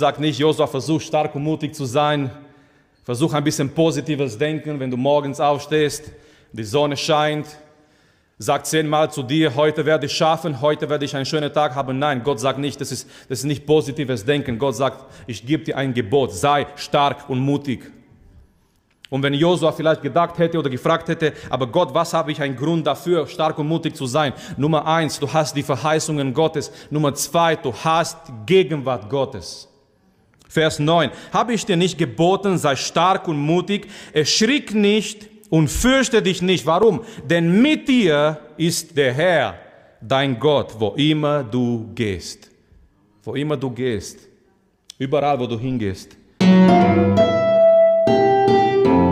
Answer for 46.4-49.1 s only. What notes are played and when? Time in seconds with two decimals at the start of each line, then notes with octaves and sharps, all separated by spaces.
46.41 F#3
46.68 F4
46.81 G2
47.17 E5
48.07 G4
48.48 G4
48.85 F2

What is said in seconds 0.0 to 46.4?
sagt nicht, Josua, versuch stark und mutig zu sein. Versuch ein bisschen positives Denken, wenn du morgens aufstehst, die Sonne scheint, sagt zehnmal zu dir, heute werde ich schaffen, heute werde ich einen schönen Tag haben. Nein, Gott sagt nicht, das ist, das ist nicht positives Denken. Gott sagt, ich gebe dir ein Gebot, sei stark und mutig. Und wenn Josua vielleicht gedacht hätte oder gefragt hätte, aber Gott, was habe ich einen Grund dafür, stark und mutig zu sein? Nummer eins, du hast die Verheißungen Gottes. Nummer zwei, du hast Gegenwart Gottes. Vers 9. Habe ich dir nicht geboten, sei stark und mutig, erschrick nicht, und fürchte dich nicht. Warum? Denn mit dir ist der Herr, dein Gott, wo immer du gehst. Wo immer du gehst, überall wo du hingehst,